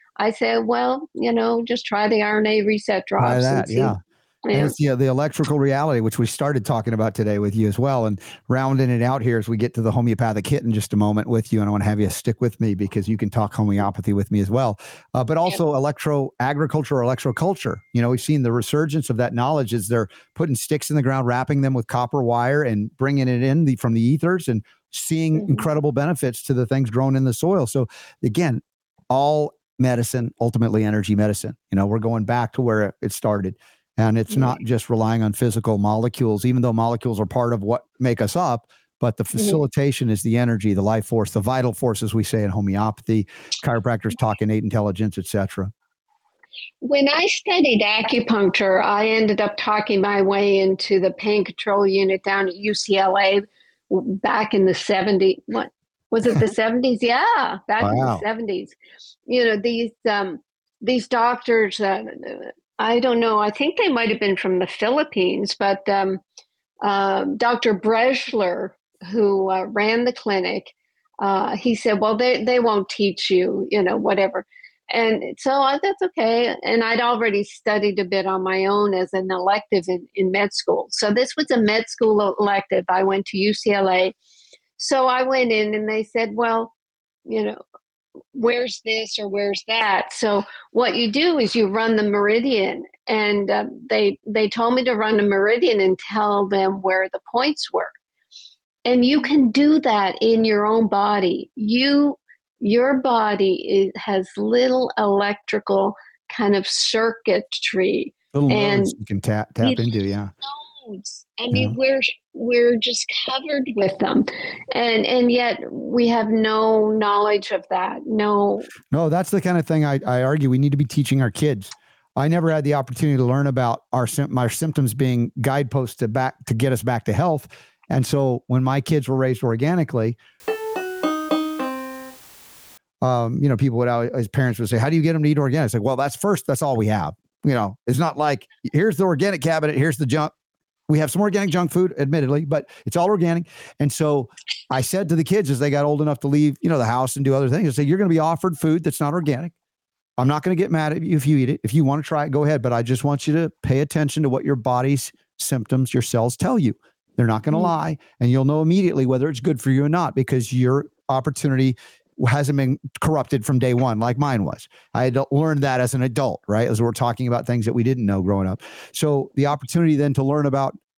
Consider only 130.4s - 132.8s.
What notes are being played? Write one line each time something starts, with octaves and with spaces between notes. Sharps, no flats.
A4
F#4
D#4
D#4
C4